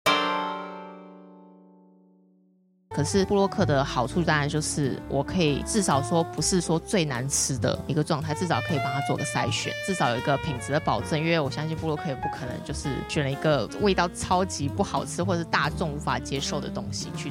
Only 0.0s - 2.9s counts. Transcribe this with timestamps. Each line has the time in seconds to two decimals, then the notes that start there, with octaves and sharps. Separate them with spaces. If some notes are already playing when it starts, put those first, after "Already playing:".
0.06 F#3 D4 G4 A4 A#4 C5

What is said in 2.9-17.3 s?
可是布洛克的好处当然就是我可以至少说不是说最难吃的一个状态，至少可以帮他做个筛选，至少有一个品质的保证。因为我相信布洛克也不可能就是选了一个味道超级不好吃或者是大众无法接受的东西去。